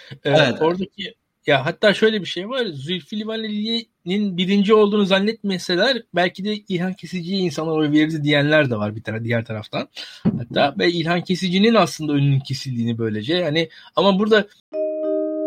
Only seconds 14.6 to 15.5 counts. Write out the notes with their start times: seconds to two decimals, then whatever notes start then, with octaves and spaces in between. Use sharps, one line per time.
14.72 D#4 G4 D#5
15.03 D#4 G4 D#5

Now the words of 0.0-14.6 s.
E, evet. Oradaki ya hatta şöyle bir şey var. Zülfü Livaneli'nin birinci olduğunu zannetmeseler belki de İlhan Kesici'ye insanlar oy verirdi diyenler de var bir tane diğer taraftan. Hatta ve İlhan Kesici'nin aslında önünün kesildiğini böylece. Yani ama burada